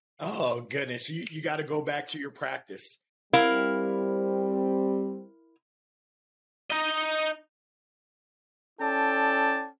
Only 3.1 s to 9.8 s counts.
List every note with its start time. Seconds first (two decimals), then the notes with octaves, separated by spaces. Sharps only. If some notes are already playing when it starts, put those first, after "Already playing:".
3.33 G3 C4 E4 A#4 F5
6.70 D#4 D#5
8.80 C#4 E4 A4 D5 G5 A5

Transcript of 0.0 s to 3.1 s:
Oh, goodness. You, you got to go back to your practice.